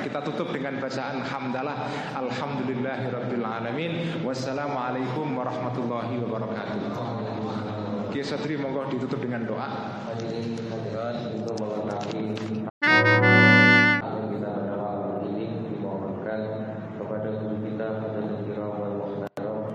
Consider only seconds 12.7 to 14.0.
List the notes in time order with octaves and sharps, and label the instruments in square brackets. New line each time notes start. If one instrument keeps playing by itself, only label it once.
[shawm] D4
[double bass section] A2 F#3 B3 [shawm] D#4
[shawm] D#4
D4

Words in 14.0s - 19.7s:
kepada guru kita Fadlul